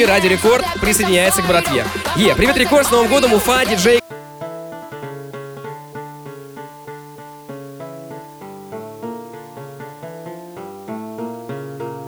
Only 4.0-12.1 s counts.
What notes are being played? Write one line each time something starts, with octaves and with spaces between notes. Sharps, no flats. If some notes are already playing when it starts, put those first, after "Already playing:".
Already playing: E4
D3 D4
E3 E4
D4
E4
D3 D4
C#3 C#4
C#3 C#4
C#4
D3 D4
D3 D4
C#3 C#4
D3 D4
D3 D4
D3 D4
C#3 C#4
E3 E4
D3 D4
G2 G3
A2 A3
A#2 A#3
D3 D4
C#3 C#4
D3 D4
E3
F3
G2 G3
A2 A3
A#2 A#3
C#3 C#4
A#2 A#3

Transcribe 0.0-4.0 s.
Радио Рекорд присоединяется к братве. Yeah, привет, Рекорд, с Новым годом, Уфа, диджей